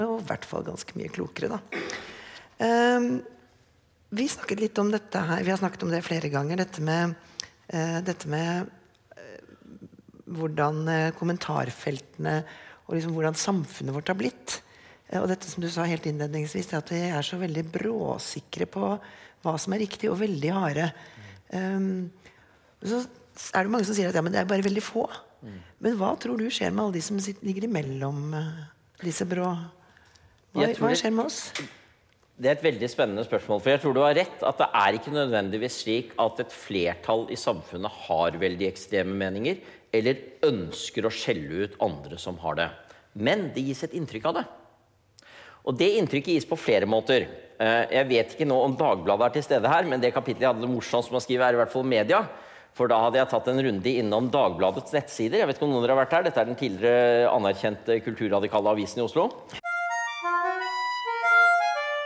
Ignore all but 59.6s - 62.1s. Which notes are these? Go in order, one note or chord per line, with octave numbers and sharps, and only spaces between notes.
F5
A#5
D6
F4
F#4
B5
A#4
F5
G#5
D5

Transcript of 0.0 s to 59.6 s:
Og i hvert fall ganske mye klokere, da. Um, vi snakket litt om dette her, vi har snakket om det flere ganger, dette med, eh, dette med uh, hvordan kommentarfeltene og liksom hvordan samfunnet vårt har blitt. Og dette som du sa helt innledningsvis, at vi er så veldig bråsikre på hva som er riktig, og veldig harde. Um, så er det mange som sier at ja, men det er bare veldig få. Men hva tror du skjer med alle de som ligger imellom disse brå? Hva, hva skjer med oss? Det er et veldig spennende spørsmål. For jeg tror du har rett at det er ikke nødvendigvis slik at et flertall i samfunnet har veldig ekstreme meninger, eller ønsker å skjelle ut andre som har det. Men det gis et inntrykk av det. Og det inntrykket gis på flere måter. Eh, jeg vet ikke nå om Dagbladet er til stede her, men det kapitlet jeg hadde det morsomt med å skrive, er i hvert fall media. For da hadde jeg tatt en runde innom Dagbladets nettsider. Jeg vet ikke om noen dere har vært her. Dette er den tidligere anerkjente kulturradikale avisen i Oslo.